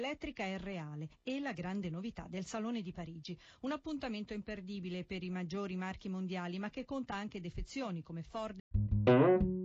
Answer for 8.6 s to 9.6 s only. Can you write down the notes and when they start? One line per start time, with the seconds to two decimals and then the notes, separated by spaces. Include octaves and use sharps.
8.74 G#2
8.91 G#2
9.07 B2
9.25 F#3
9.40 F#3